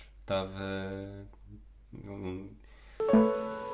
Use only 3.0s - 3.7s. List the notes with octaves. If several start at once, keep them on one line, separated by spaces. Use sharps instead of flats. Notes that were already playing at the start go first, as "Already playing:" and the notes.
Already playing: A4
C#5
A3 B4